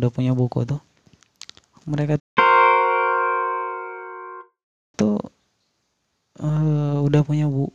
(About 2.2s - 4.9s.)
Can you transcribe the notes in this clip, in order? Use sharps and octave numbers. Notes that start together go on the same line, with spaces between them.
F#4 A#4 C5